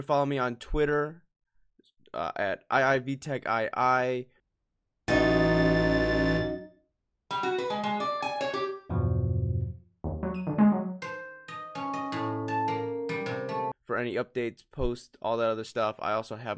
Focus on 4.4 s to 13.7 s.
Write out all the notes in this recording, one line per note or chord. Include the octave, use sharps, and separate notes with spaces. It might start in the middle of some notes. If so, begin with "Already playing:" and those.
A1 F#2 D#4 A6
G3
F#4
B4
G#3
G#3
D5
G#5
C#5
G4
E2 G2 B2 F3
D#2
F#3
D#7
D3
G#3
F#3
C5
D#5
C#4
D#5
A2
A5
A#3
G3
C3
A3